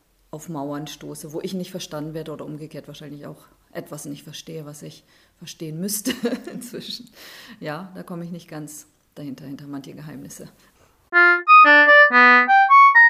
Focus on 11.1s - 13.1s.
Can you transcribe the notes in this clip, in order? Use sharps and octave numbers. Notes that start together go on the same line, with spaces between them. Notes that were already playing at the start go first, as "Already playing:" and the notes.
F4
D#6
D4
D5
B3
G5
C#6
A#5